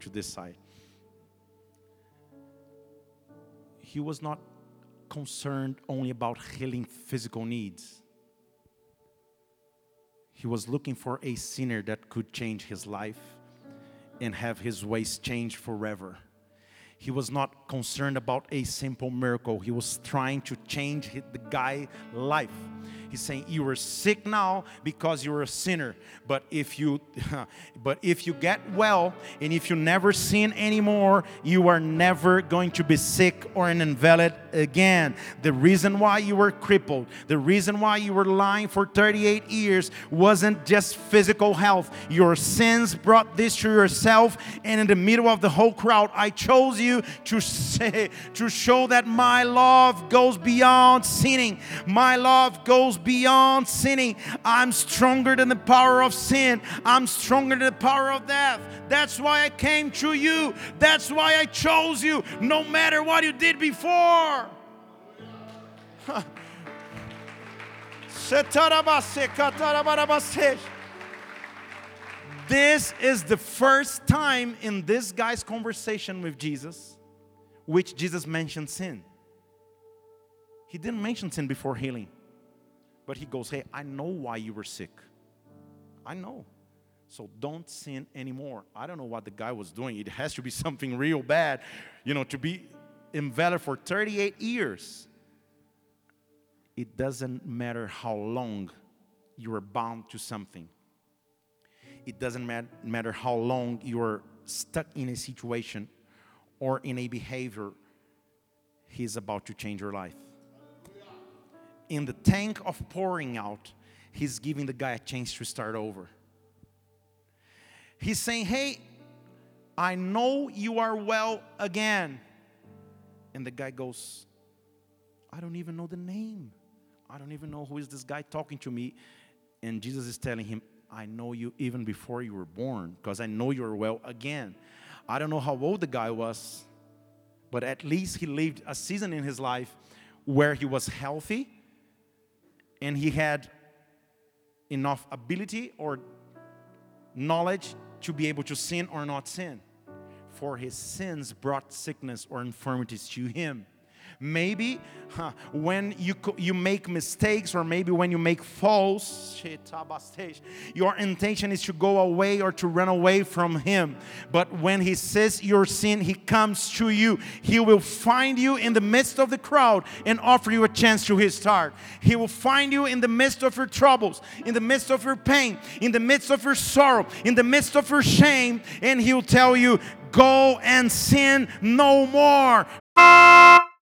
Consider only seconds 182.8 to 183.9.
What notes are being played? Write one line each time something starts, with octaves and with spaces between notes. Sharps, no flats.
F4 C6 E6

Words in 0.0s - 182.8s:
to this side. He was not concerned only about healing physical needs. He was looking for a sinner that could change his life and have his ways changed forever. He was not concerned about a simple miracle. He was trying to change the guy's life. He's saying you are sick now because you're a sinner. But if you but if you get well and if you never sin anymore, you are never going to be sick or an invalid again. The reason why you were crippled, the reason why you were lying for 38 years wasn't just physical health. Your sins brought this to yourself, and in the middle of the whole crowd, I chose you to say to show that my love goes beyond sinning. My love goes beyond sinning. I'm stronger than the power of sin. I'm stronger than the power of death. That's why I came to you. That's why I chose you, no matter what you did before. This is the first time in this guy's conversation with Jesus which Jesus mentioned sin. He didn't mention sin before healing, but he goes, Hey, I know why you were sick. I know. So don't sin anymore. I don't know what the guy was doing. It has to be something real bad, you know, to be invalid for 38 years. It doesn't matter how long you are bound to something. It doesn't matter how long you're stuck in a situation or in a behavior. He's about to change your life. In the tank of pouring out, he's giving the guy a chance to start over. He's saying, Hey, I know you are well again. And the guy goes, I don't even know the name. I don't even know who is this guy talking to me. And Jesus is telling him, I know you even before you were born because I know you're well again. I don't know how old the guy was, but at least he lived a season in his life where he was healthy and he had enough ability or knowledge to be able to sin or not sin. For his sins brought sickness or infirmities to him. Maybe huh, when you, you make mistakes or maybe when you make false, your intention is to go away or to run away from Him. But when He says your sin, He comes to you. He will find you in the midst of the crowd and offer you a chance to His heart. He will find you in the midst of your troubles, in the midst of your pain, in the midst of your sorrow, in the midst of your shame, and He will tell you, Go and sin no more.